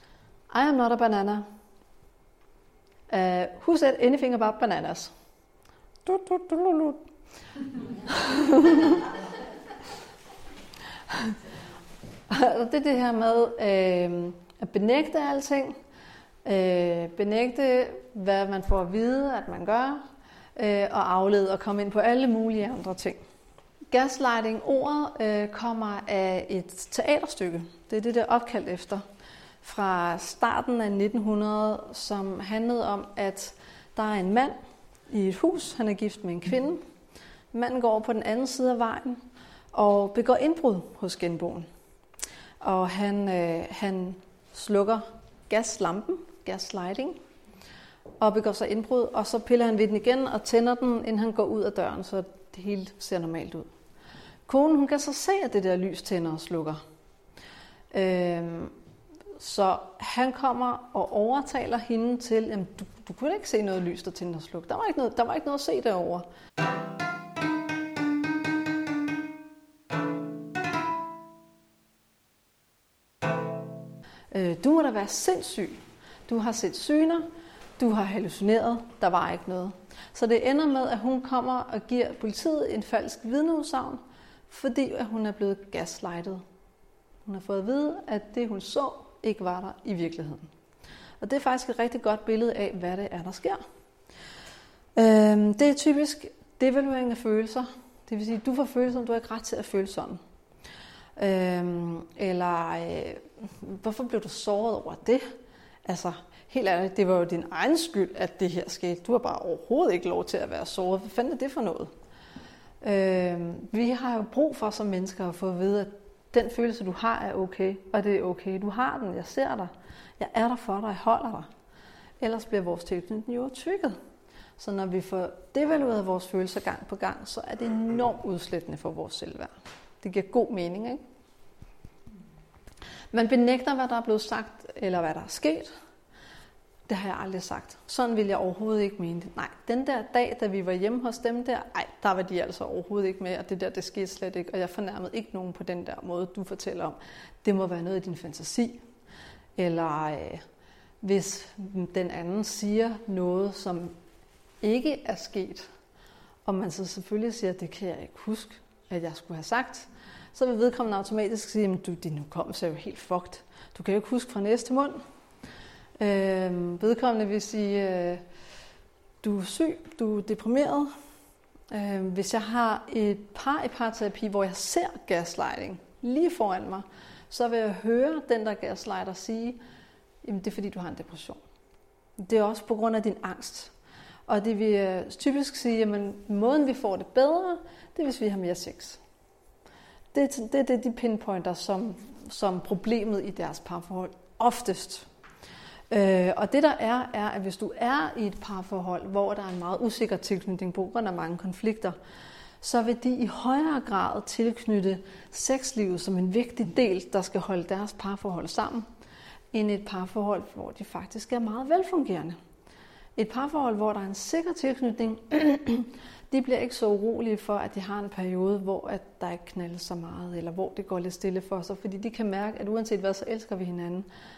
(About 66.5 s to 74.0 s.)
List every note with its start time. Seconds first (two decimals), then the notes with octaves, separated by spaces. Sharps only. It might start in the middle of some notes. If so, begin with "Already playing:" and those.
66.58 E3 G3 C4 G4
67.00 F4
67.36 E4
67.41 D#4
67.69 D#4
67.96 D4
68.24 D#4
68.44 D#4
68.66 D#4
68.87 D4
69.08 D#4
69.90 C#3 E3 A3 D4
70.55 F#4
70.64 F4
70.73 E4
73.22 C3 E3 A3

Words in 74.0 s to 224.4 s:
Øh, du må da være sindssyg. Du har set syner, du har hallucineret, der var ikke noget. Så det ender med, at hun kommer og giver politiet en falsk vidneudsagn, fordi at hun er blevet gaslightet. Hun har fået at vide, at det hun så, ikke var der i virkeligheden. Og det er faktisk et rigtig godt billede af, hvad det er, der sker. Øhm, det er typisk devaluering af følelser. Det vil sige, at du får følelser, du har ikke ret til at føle sådan. Øhm, eller øh, hvorfor blev du såret over det? Altså, helt ærligt, det var jo din egen skyld, at det her skete. Du har bare overhovedet ikke lov til at være såret. Hvad fanden er det for noget? Øhm, vi har jo brug for som mennesker at få at vide, at den følelse, du har, er okay, og det er okay. Du har den, jeg ser dig, jeg er der for dig, jeg holder dig. Ellers bliver vores tilknytning jo tykket. Så når vi får devalueret vores følelser gang på gang, så er det enormt udslættende for vores selvværd. Det giver god mening, ikke? Man benægter, hvad der er blevet sagt, eller hvad der er sket. Det har jeg aldrig sagt. Sådan vil jeg overhovedet ikke mene det. Nej, den der dag, da vi var hjemme hos dem der, ej, der var de altså overhovedet ikke med, og det der, det skete slet ikke. Og jeg fornærmede ikke nogen på den der måde, du fortæller om. Det må være noget i din fantasi. Eller øh, hvis den anden siger noget, som ikke er sket, og man så selvfølgelig siger, at det kan jeg ikke huske, at jeg skulle have sagt, så vil vedkommende automatisk sige, at du, din hukommelse er jo helt fucked. Du kan jo ikke huske fra næste mund. Øh, vedkommende vil sige, øh, du er syg, du er deprimeret. Øh, hvis jeg har et par i parterapi, hvor jeg ser gaslighting lige foran mig, så vil jeg høre den, der gaslighter sige, jamen det er fordi, du har en depression. Det er også på grund af din angst. Og det vil øh, typisk sige, at måden vi får det bedre, det er, hvis vi har mere sex. Det er det, det, de pinpointer som, som problemet i deres parforhold oftest. Øh, og det der er, er, at hvis du er i et parforhold, hvor der er en meget usikker tilknytning på grund af mange konflikter, så vil de i højere grad tilknytte sexlivet som en vigtig del, der skal holde deres parforhold sammen, end et parforhold, hvor de faktisk er meget velfungerende. Et parforhold, hvor der er en sikker tilknytning, de bliver ikke så urolige for, at de har en periode, hvor at der ikke knaldes så meget, eller hvor det går lidt stille for sig, fordi de kan mærke, at uanset hvad, så elsker vi hinanden,